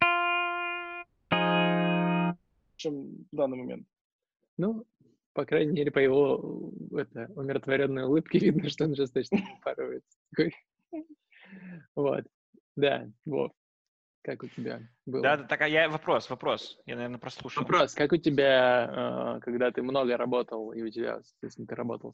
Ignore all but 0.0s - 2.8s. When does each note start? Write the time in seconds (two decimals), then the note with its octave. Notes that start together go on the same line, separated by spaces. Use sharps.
0.02 F4
1.32 F3 D#4 G#4